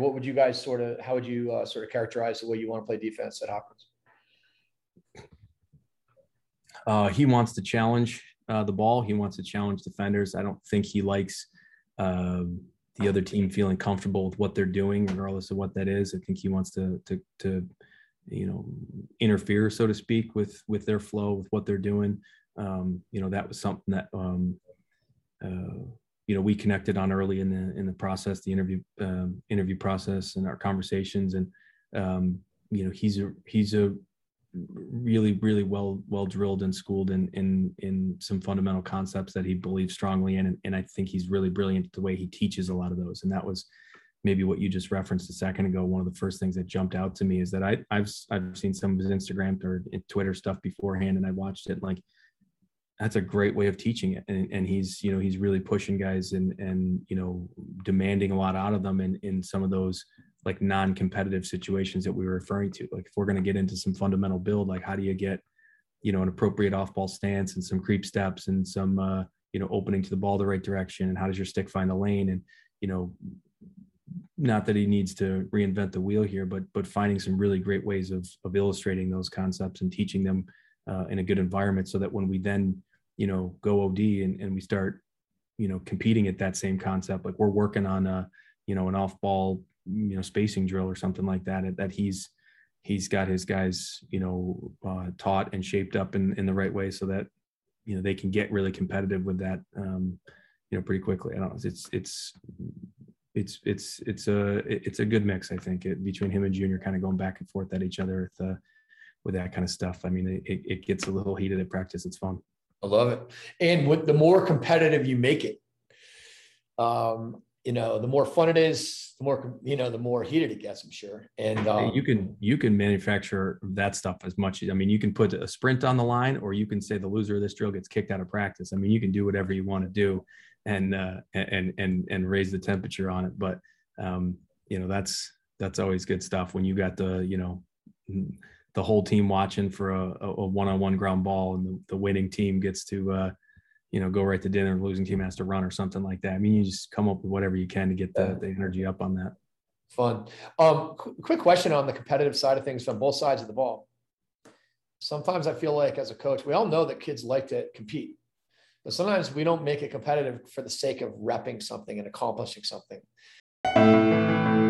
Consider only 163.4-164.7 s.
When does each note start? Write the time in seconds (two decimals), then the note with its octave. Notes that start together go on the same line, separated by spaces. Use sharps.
163.65 F#5
163.76 A2 E5
163.93 A2
164.11 E3
164.28 E3
164.46 A2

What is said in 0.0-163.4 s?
What would you guys sort of? How would you uh, sort of characterize the way you want to play defense at Hopkins? Uh, he wants to challenge uh, the ball. He wants to challenge defenders. I don't think he likes um, the other team feeling comfortable with what they're doing, regardless of what that is. I think he wants to to to you know interfere, so to speak, with with their flow, with what they're doing. Um, you know that was something that um, uh, you know we connected on early in the in the process the interview um, interview process and our conversations. And um, you know he's a he's a really really well well drilled and schooled in in in some fundamental concepts that he believes strongly in. And, and i think he's really brilliant the way he teaches a lot of those. And that was maybe what you just referenced a second ago one of the first things that jumped out to me is that i i've i've seen some of his instagram or twitter stuff beforehand and i watched it like that's a great way of teaching it. And, and he's you know he's really pushing guys and and you know demanding a lot out of them in in some of those like non-competitive situations that we were referring to. Like if we're going to get into some fundamental build like how do you get you know an appropriate off-ball stance and some creep steps and some uh you know opening to the ball the right direction and how does your stick find the lane and you know not that he needs to reinvent the wheel here but but finding some really great ways of of illustrating those concepts and teaching them uh, in a good environment so that when we then you know go od and, and we start you know competing at that same concept like we're working on a you know an off ball you know spacing drill or something like that that he's he's got his guys you know uh, taught and shaped up in in the right way so that you know they can get really competitive with that um you know pretty quickly. I don't it's it's it's it's it's a it's a good mix i think it, between him and junior kind of going back and forth at each other with uh, with that kind of stuff i mean it, it gets a little heated at practice it's fun i love it and with the more competitive you make it um you know, the more fun it is, the more you know, the more heated it gets. I'm sure. And um, you can you can manufacture that stuff as much. I mean, you can put a sprint on the line, or you can say the loser of this drill gets kicked out of practice. I mean, you can do whatever you want to do, and uh, and and and raise the temperature on it. But um, you know, that's that's always good stuff when you got the you know the whole team watching for a, a one-on-one ground ball, and the, the winning team gets to uh, you know, go right to dinner, losing team has to run or something like that. I mean, you just come up with whatever you can to get the, the energy up on that. Fun. Um, qu- quick question on the competitive side of things from both sides of the ball. Sometimes I feel like as a coach, we all know that kids like to compete, but sometimes we don't make it competitive for the sake of repping something and accomplishing something.